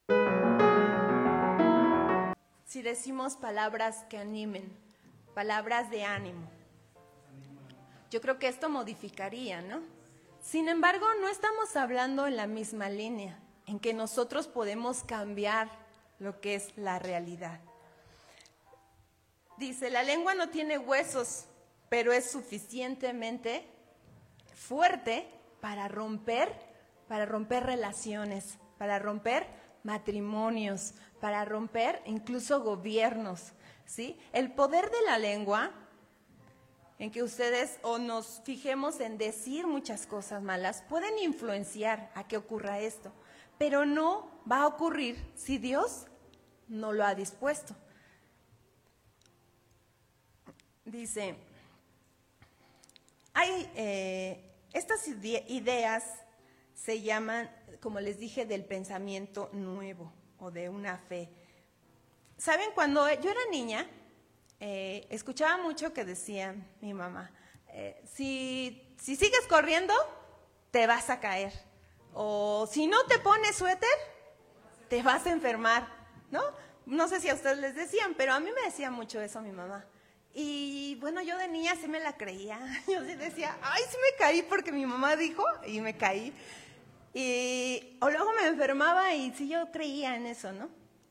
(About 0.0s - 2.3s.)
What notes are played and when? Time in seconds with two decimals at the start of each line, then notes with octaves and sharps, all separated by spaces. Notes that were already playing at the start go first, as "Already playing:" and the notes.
0.09 G#3 B4
0.26 B1
0.43 A#2
0.59 B1 G#4
0.76 G#3
0.93 B1
1.09 B2
1.25 E2
1.42 F#3
1.59 A#3 E4
1.76 B2
1.84 E4
1.92 E2
2.09 F#3 F#4